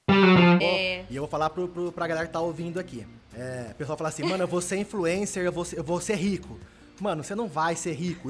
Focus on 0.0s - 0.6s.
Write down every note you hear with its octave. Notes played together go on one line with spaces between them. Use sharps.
G3
F#3
F3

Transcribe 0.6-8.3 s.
vou, e eu vou falar pro, pro, pra galera que tá ouvindo aqui. É, o pessoal fala assim, mano, eu vou ser influencer, eu vou ser, eu vou ser rico. Mano, você não vai ser rico.